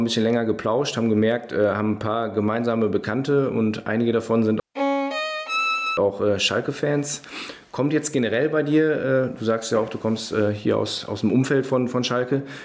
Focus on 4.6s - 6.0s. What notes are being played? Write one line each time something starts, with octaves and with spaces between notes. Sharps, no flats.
C#4
D#5
E6